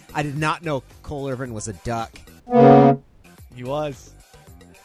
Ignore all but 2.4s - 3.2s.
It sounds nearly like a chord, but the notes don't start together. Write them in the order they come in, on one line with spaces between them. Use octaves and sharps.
B3 A#3 C#3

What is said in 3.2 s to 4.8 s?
He was.